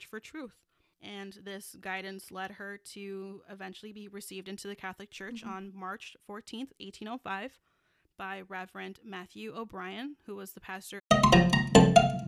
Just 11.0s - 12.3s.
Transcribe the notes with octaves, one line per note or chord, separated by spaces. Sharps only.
D#5
C6
F3 A#5
A#5
F2 A5
F5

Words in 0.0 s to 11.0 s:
for truth. And this guidance led her to eventually be received into the Catholic Church Mhm. on March 14th, 1805, by Reverend Matthew O'Brien, who was the pastor